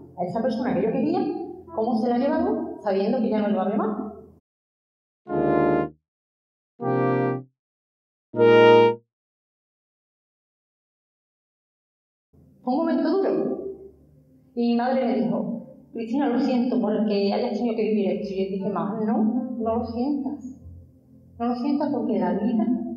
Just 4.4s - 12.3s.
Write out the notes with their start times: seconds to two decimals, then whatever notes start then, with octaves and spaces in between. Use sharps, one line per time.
5.28 D#2 D3 G#3 D4 F4
6.82 C3 F3 A#3 D4 G4
8.34 A#2 G#3 D#4 A#4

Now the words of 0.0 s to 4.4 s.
a esa persona que yo quería, cómo se la ha llevado, sabiendo que ya no le va a más.